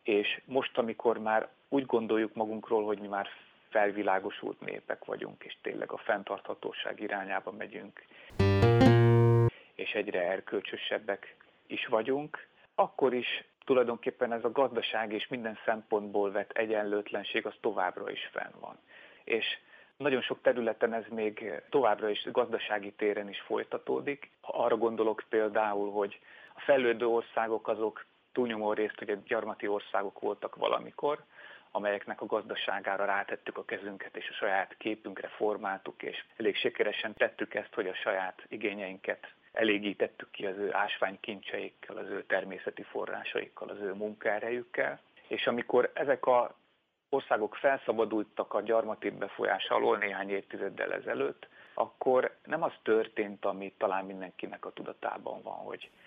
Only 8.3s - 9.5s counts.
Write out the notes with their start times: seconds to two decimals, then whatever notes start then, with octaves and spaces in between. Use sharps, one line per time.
8.39 G2 G3
8.62 A#2 A#3
8.81 C4
8.86 A#2 A#3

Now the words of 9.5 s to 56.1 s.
és egyre erkölcsösebbek is vagyunk, akkor is tulajdonképpen ez a gazdaság és minden szempontból vett egyenlőtlenség az továbbra is fenn van. És nagyon sok területen ez még továbbra is gazdasági téren is folytatódik. Arra gondolok például, hogy a fejlődő országok azok túlnyomó részt ugye gyarmati országok voltak valamikor, amelyeknek a gazdaságára rátettük a kezünket, és a saját képünkre formáltuk, és elég sikeresen tettük ezt, hogy a saját igényeinket elégítettük ki az ő ásványkincseikkel, az ő természeti forrásaikkal, az ő munkaerejükkel. És amikor ezek a országok felszabadultak a gyarmati befolyás alól néhány évtizeddel ezelőtt, akkor nem az történt, ami talán mindenkinek a tudatában van, hogy